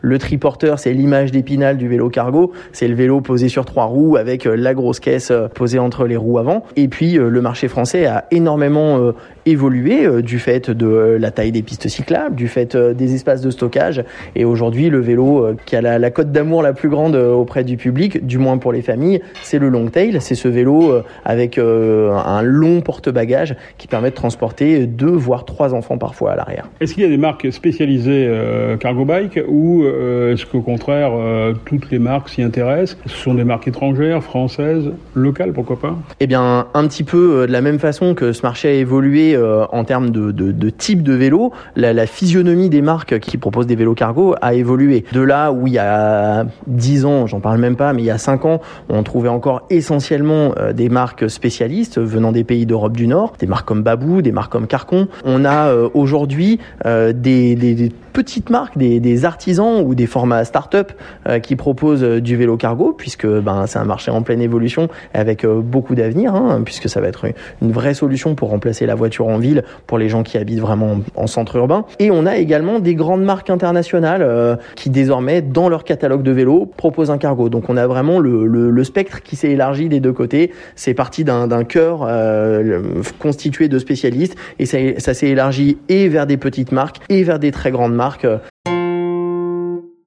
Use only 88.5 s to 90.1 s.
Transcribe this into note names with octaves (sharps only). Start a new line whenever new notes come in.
F3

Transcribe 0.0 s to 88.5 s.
Le triporteur, c'est l'image d'épinal du vélo cargo, c'est le vélo posé sur trois roues avec la grosse caisse posée entre les roues avant. Et puis euh, le marché français a énormément euh, évolué euh, du fait de la taille des pistes cyclables, du fait des espaces de stockage. Et aujourd'hui, le vélo qui a la, cote d'amour la plus grande auprès du public, du moins pour les familles, c'est le long tail. C'est ce vélo avec un long porte-bagages qui permet de transporter deux voire trois enfants parfois à l'arrière. Est-ce qu'il y a des marques spécialisées cargo bike ou est-ce qu'au contraire toutes les marques s'y intéressent? Ce sont des marques étrangères, françaises, locales, pourquoi pas eh bien, un petit peu euh, de la même façon que ce marché a évolué euh, en termes de, de, type de vélo, la, physionomie des marques qui proposent des vélos cargo a évolué. De là où il y a 10 ans, j'en parle même pas, mais il y a 5 ans, on trouvait encore essentiellement euh, des marques spécialistes venant des pays d'Europe du Nord, des marques comme Babou, des marques comme Carcon. On a aujourd'hui des, des petites marques, des, des, artisans ou des formats start-up qui proposent du vélo cargo, puisque ben, c'est un marché en pleine évolution avec beaucoup d'avenir, hein, puisque ça va être une vraie solution pour remplacer la voiture en ville pour les gens qui habitent vraiment en centre urbain. Et on a également des grandes marques internationales euh, qui désormais, dans leur catalogue de vélos, proposent un cargo. Donc on a vraiment le, le, spectre qui s'est élargi des deux côtés. C'est parti d'un cœur euh, constitué de spécialistes et ça, ça s'est élargi et vers des petites marques et vers des très grandes marques euh,